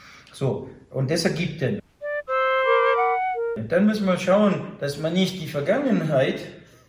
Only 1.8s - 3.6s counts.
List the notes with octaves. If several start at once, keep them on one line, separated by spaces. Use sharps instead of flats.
D5
C5 E6
A#4 B5 D6
F#5
A#4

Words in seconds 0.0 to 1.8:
So, und das ergibt den.